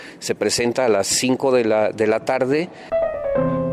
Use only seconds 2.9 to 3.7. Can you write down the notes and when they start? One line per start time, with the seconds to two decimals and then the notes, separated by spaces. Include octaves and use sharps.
2.92 E5
3.02 D#5
3.14 D5
3.24 C#5
3.35 E2 C3 E3 C5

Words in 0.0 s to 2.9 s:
Se presenta a las 5 de la, de la tarde